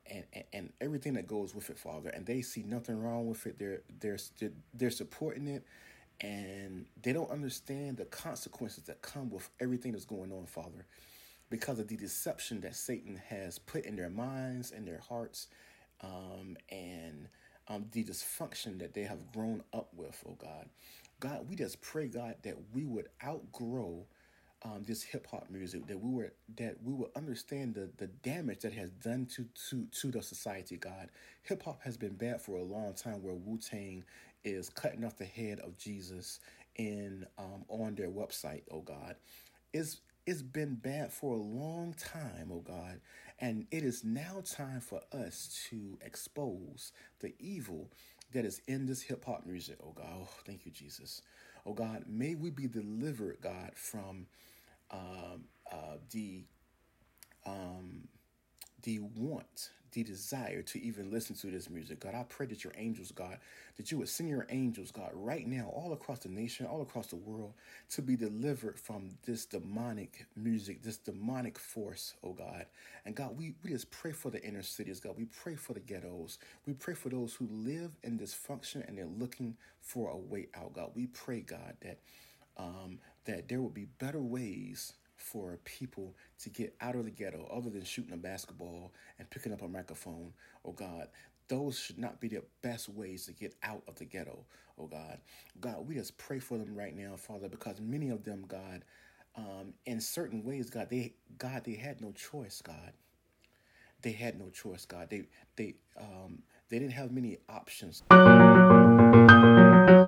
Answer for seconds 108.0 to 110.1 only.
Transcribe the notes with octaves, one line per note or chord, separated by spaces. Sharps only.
F#3 D6 F#6
A#2
F#3
F#3
A#2
A#2
A#2
A#2
A#2 D#6 G6
A#2
F#3
F#3
F#3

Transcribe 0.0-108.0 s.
and and and everything that goes with it, Father, and they see nothing wrong with it. They're they're they're supporting it, and they don't understand the consequences that come with everything that's going on, Father, because of the deception that Satan has put in their minds and their hearts, um, and um, the dysfunction that they have grown up with, oh God. God, we just pray, God, that we would outgrow um, this hip hop music, that we were that we would understand the, the damage that has done to, to to the society, God. Hip hop has been bad for a long time where Wu Tang is cutting off the head of Jesus in um, on their website, oh God. Is it's been bad for a long time, oh God, and it is now time for us to expose the evil that is in this hip hop music, oh God. Oh, thank you, Jesus. Oh God, may we be delivered, God, from um, uh, the um, the want, the desire to even listen to this music. God, I pray that your angels, God, that you would send your angels, God, right now, all across the nation, all across the world, to be delivered from this demonic music, this demonic force, oh God. And God, we, we just pray for the inner cities, God. We pray for the ghettos. We pray for those who live in dysfunction and they're looking for a way out, God. We pray, God, that um, that there will be better ways for people to get out of the ghetto other than shooting a basketball and picking up a microphone. Oh God, those should not be the best ways to get out of the ghetto. Oh God, God, we just pray for them right now, Father, because many of them, God, um, in certain ways, God, they God, they had no choice, God. They had no choice, God. They they um, they didn't have many options,